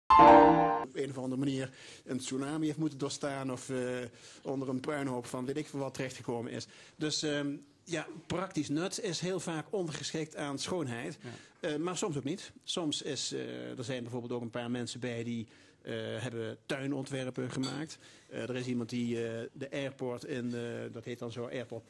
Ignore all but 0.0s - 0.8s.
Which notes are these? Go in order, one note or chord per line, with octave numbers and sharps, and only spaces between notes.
A5 C6
E3 A#3 D4 F4
G5 A#5